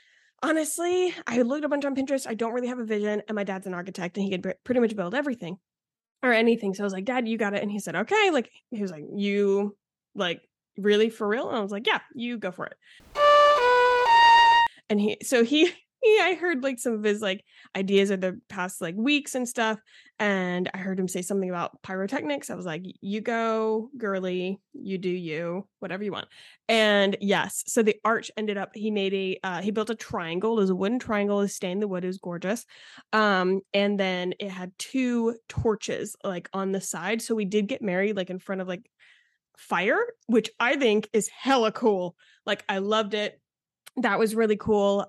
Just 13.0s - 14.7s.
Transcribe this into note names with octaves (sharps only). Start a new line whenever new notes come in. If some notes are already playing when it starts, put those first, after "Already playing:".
D5
B4
A#5